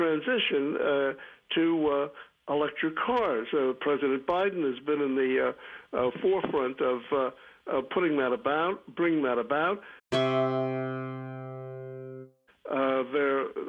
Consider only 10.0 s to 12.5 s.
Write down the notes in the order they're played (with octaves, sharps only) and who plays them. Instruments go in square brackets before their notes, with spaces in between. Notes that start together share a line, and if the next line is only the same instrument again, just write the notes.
[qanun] C3 E5 C#6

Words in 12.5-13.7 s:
Uh, their